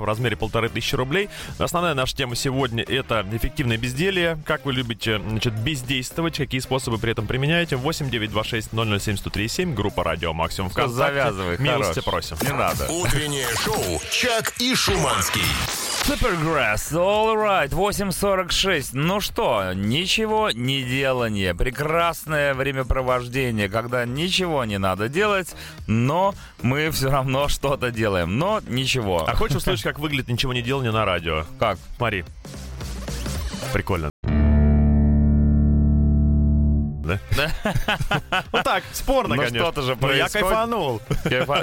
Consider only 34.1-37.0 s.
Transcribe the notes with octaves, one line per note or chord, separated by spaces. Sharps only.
D1 D2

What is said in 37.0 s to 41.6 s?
да? Ну так, спорно, Ну конечно. что-то же Но я кайфанул. Кайфа-